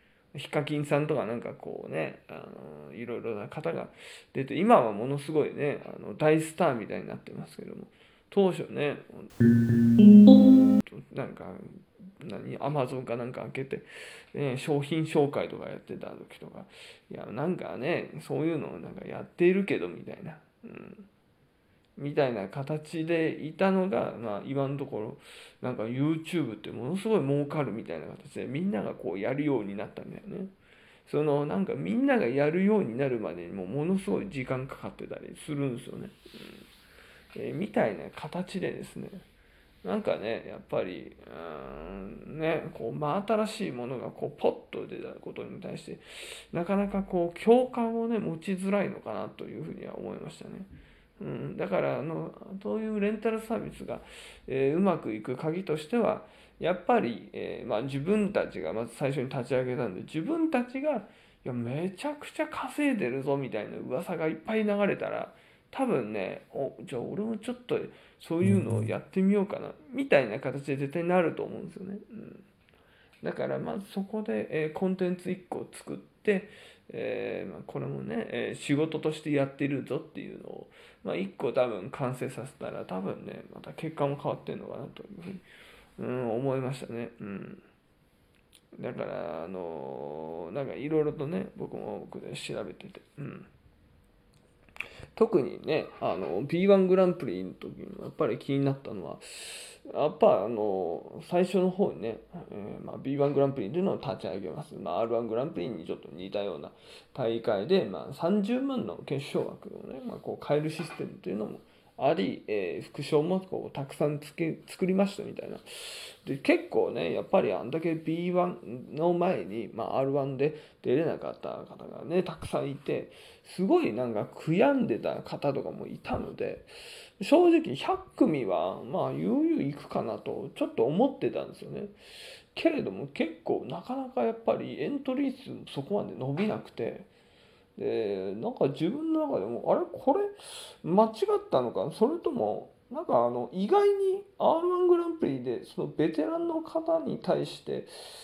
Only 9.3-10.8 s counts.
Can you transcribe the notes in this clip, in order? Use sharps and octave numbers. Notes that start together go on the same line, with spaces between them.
A#2
A#2
G#3
C4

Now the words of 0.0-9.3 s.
ヒカキンさんとかなんかこうね、あのいろいろな方が出て、今はものすごいね、あの大スターみたいになってますけども、当初ね、